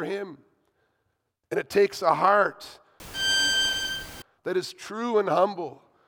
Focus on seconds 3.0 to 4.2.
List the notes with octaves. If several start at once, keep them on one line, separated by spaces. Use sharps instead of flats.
G6